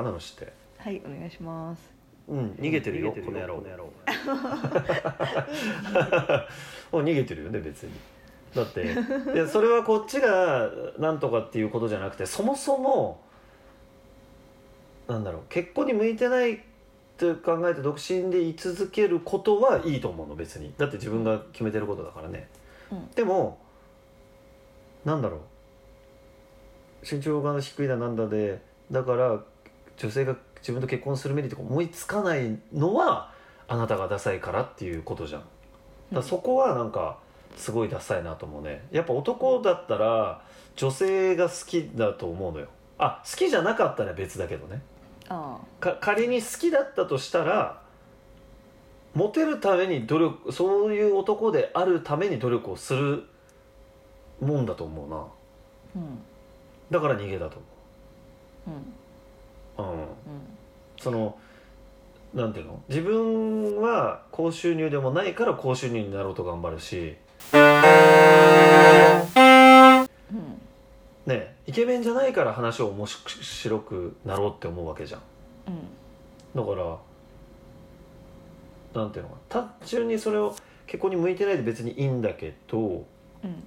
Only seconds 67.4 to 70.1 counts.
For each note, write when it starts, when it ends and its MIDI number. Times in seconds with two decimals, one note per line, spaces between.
67.53 67.82 50
67.53 67.82 62
67.83 69.24 51
67.83 69.24 53
69.37 69.98 60